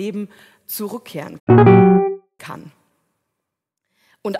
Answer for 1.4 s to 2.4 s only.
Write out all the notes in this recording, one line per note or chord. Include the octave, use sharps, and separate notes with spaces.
A#2 F#4
G#4
F#3 G4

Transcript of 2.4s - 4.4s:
kann. Und